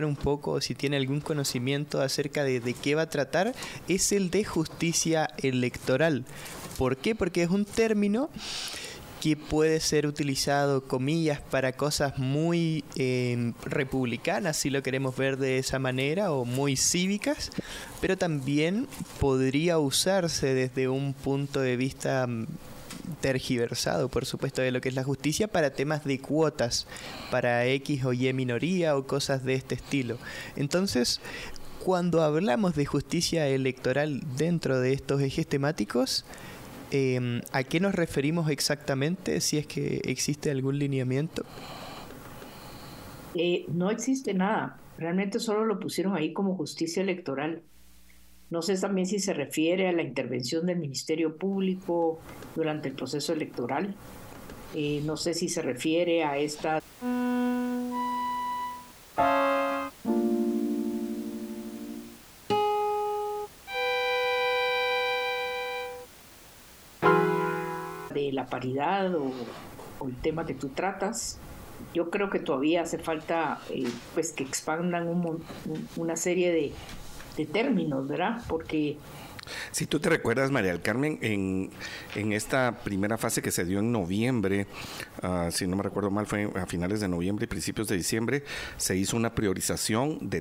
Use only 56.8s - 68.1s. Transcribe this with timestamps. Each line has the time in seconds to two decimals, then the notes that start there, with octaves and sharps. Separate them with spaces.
57.02 B3
57.93 B5
59.18 C#4 C5 C#5 E5 F5 A5 D#6
60.05 A3 A#3 D4 F4
62.50 G#4
63.70 B4 G5
67.02 E3 F#3 G#4 B4 C6 F6